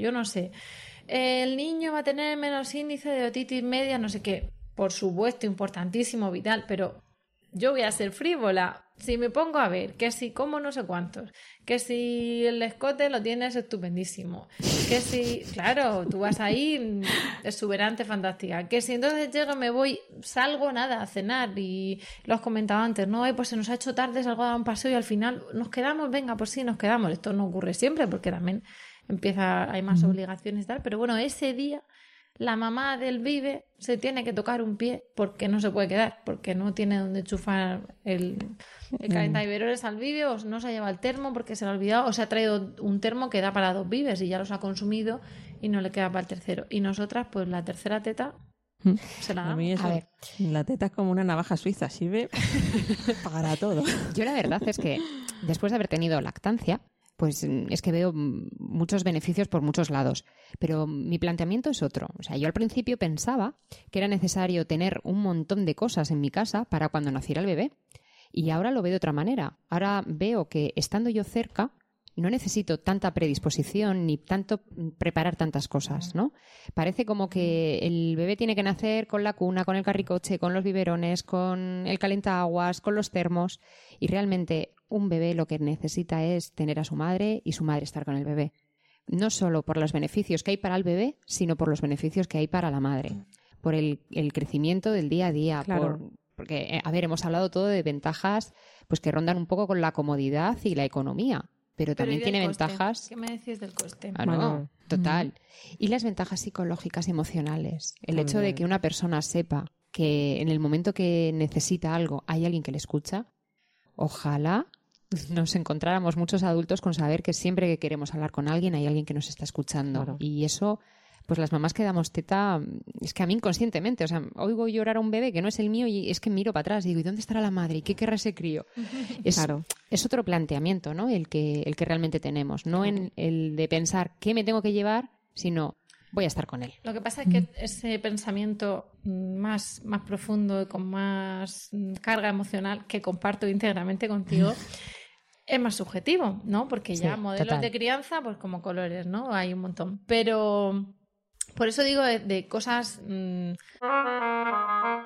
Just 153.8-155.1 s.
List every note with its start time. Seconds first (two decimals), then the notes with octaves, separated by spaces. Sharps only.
153.81 B3
153.89 C#4
154.05 B3
154.20 A#3
154.44 A#3
154.52 G#3
154.67 G#3
154.83 A#3